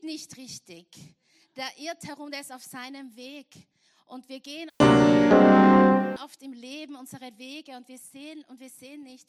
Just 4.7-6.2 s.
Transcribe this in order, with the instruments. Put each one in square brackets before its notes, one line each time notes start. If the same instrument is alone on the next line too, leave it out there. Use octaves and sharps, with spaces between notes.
[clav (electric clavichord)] D2 C3 [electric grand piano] F#3 A#3 D4
[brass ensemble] G3 F#4 C5 [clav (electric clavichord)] G#3 B3 [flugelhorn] C4